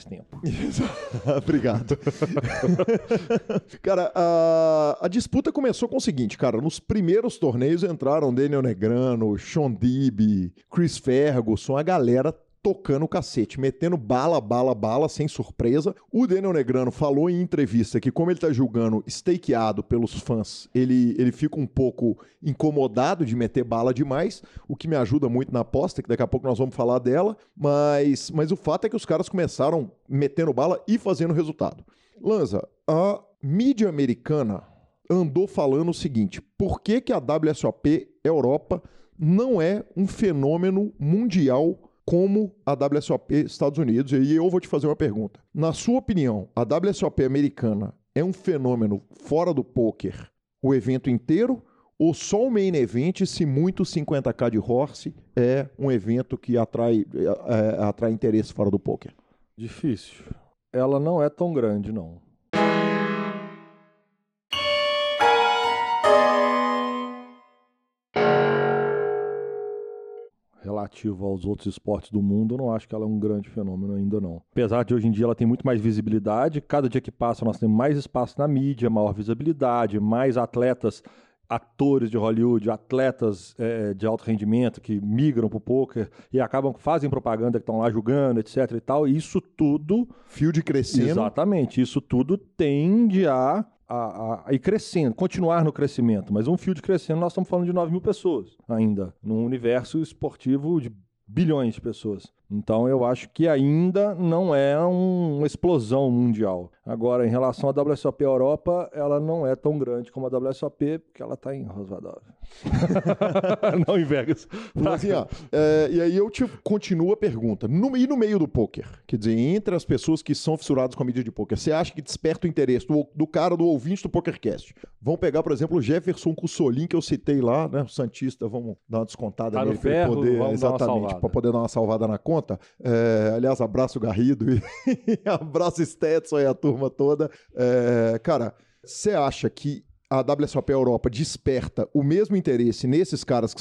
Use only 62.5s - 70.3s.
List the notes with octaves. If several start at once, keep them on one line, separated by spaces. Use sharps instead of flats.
E3 G3 G#3 D#5 G#5
D5 C#6 F7 F#7
A#4 F#5 G#5 B5 F6
A#5
B3 G#4 D5 D#5 C6
G#4 A#4 C#5 F#5